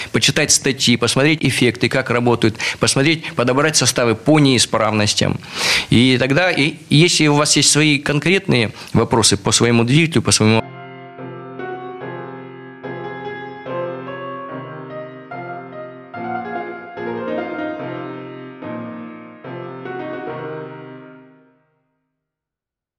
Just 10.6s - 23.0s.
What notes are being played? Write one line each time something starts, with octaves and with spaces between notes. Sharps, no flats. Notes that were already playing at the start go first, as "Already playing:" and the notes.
Already playing: C3 F3 F4
C3 F3
F#4
C3 F3 G#4
C3 F3 G#4
G#4
G#4
C3 F3 C5
C#5
C3 D#3
D#5
C3 F3 F5
D#5
A#2 F3 F5
F#5
F5
G#4
F4
A#2 F3 G#4
A#4
C5
D#4
F4
D#4
C3 F3
A#2 F3 D#4
C3 F3
F#4
D#4
F#4
C3 D#3 A#4